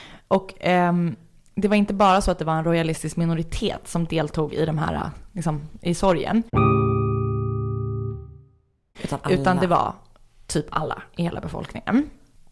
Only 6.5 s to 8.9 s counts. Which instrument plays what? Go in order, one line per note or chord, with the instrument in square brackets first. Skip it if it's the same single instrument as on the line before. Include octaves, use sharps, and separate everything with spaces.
[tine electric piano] D#2 A2 C#3 G4 D6 D#6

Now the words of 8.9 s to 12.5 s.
Utan. Utan det var typ alla i hela befolkningen.